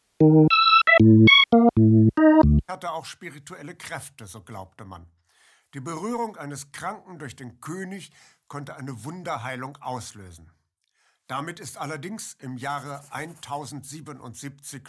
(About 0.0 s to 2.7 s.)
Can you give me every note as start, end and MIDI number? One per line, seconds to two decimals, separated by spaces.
0.20 0.47 51
0.50 0.81 88
0.87 0.97 76
1.00 1.27 45
1.27 1.43 85
1.52 1.69 58
1.77 2.09 45
2.17 2.41 63
2.43 2.59 38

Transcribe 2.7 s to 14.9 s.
hatte auch spirituelle Kräfte, so glaubte man. Die Berührung eines Kranken durch den König konnte eine Wunderheilung auslösen. Damit ist allerdings im Jahre 1077